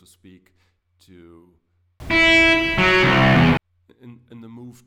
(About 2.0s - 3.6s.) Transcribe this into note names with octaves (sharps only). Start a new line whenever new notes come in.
E4
F#3
C2
E2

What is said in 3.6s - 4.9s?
in in the move